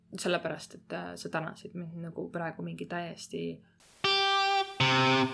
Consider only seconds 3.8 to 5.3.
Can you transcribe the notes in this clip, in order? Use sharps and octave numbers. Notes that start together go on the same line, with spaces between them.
G4
C3